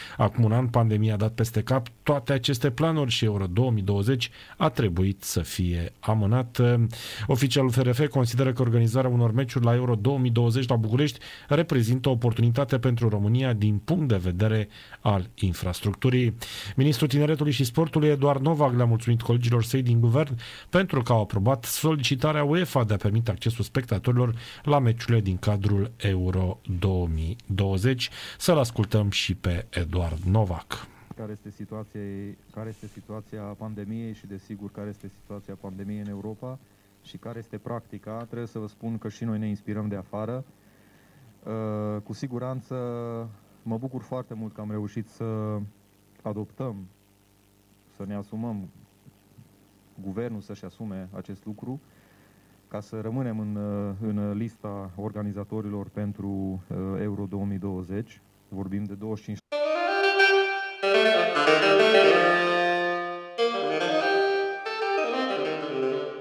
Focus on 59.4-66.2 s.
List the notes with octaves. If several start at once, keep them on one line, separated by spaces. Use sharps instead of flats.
D4
D#4
F4
G4
G4
G4
G3
A3
A3
F3
D3
D#3
G3
A3
G3
D#3
F3
A#3
G3
D3
D#3
F3
D#4
G4
A4
G4
D#4
A#3
C4
G3
D3
D#3
D3
C3
C3
D3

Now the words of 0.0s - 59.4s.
Acum un an, pandemia a dat peste cap toate aceste planuri și Euro 2020 a trebuit să fie amânat. Oficialul FRF consideră că organizarea unor meciuri la Euro 2020 la București reprezintă o oportunitate pentru România din punct de vedere al infrastructurii. Ministrul Tineretului și Sportului Eduard Novak le-a mulțumit colegilor săi din guvern pentru că au aprobat solicitarea UEFA de a permite accesul spectatorilor la meciurile din cadrul Euro 2020. Să-l ascultăm și pe Eduard Novak care este situația, care este situația pandemiei și desigur care este situația pandemiei în Europa și care este practica. Trebuie să vă spun că și noi ne inspirăm de afară. Uh, cu siguranță mă bucur foarte mult că am reușit să adoptăm, să ne asumăm, guvernul să-și asume acest lucru, ca să rămânem în, uh, în lista organizatorilor pentru uh, Euro 2020, vorbim de